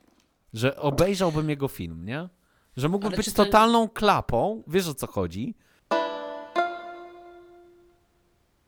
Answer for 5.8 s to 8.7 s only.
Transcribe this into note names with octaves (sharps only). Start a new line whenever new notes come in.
D4 E4 B4
F4 F5